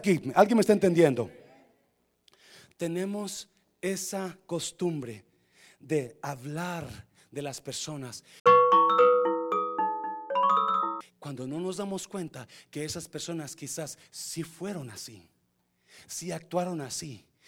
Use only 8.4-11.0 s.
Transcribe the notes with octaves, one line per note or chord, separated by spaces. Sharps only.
B4 C#6
E4 C#6
E6
B4 D#6
E4
G#4 D#6
D#4
D#4
C#5
B5
C#6
D#6
A4 E6
E6
D#6
E4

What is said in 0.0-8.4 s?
aquí, alguien me está entendiendo. Tenemos esa costumbre de hablar de las personas